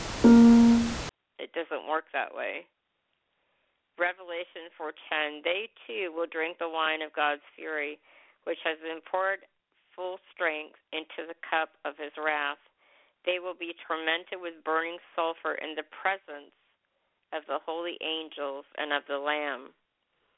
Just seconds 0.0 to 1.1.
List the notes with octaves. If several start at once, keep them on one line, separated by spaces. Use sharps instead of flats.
A#3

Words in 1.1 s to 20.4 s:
It doesn't work that way. Revelation 4:10 They too will drink the wine of God's fury, which has been poured full strength into the cup of his wrath. They will be tormented with burning sulfur in the presence of the holy angels and of the lamb.